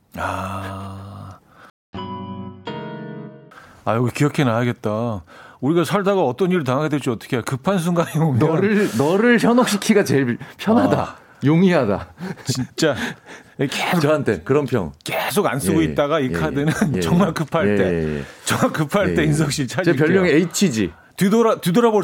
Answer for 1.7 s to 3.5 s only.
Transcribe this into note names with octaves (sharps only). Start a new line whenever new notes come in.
G2 B2 F#3 B5
C#3 E3 G#3 A3 D#4 A#4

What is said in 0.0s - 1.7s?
아.